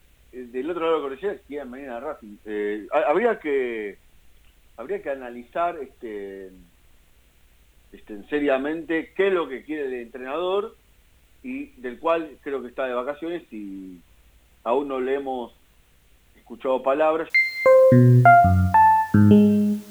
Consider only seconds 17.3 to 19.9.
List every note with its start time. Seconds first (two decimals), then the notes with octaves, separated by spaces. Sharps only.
17.34 C7
17.66 C5
17.92 B2
18.25 F5
18.44 F#2
18.74 A5
19.14 G#2
19.31 G#3